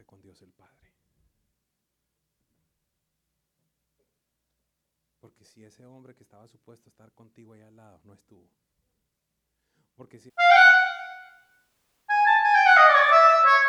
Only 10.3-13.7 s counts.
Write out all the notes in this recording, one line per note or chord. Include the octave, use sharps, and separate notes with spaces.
F5
G5
F#5
G#5
A5
G#5
G5
F#5
D#5
D5
C#5
D5
E5
E5
C#5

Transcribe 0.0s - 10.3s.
con Dios el Padre. Porque si ese hombre que estaba supuesto a estar contigo ahí al lado no estuvo. Porque si